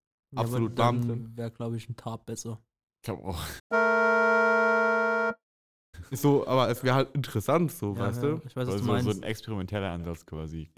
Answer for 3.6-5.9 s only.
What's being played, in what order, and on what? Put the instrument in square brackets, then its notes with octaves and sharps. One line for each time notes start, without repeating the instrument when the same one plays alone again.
[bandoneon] A3 A#4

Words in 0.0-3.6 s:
Absolut ja, warm aber drin. wäre, glaube ich, ein Tarp besser. Ich glaube auch.